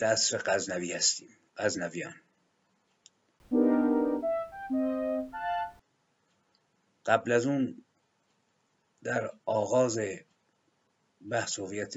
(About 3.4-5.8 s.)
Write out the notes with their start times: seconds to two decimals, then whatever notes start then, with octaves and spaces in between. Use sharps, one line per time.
3.51 B3 D4 D#4 G4 A#4
4.22 E5
4.52 G5
4.70 C4 D#5
5.32 F5 A5 F#6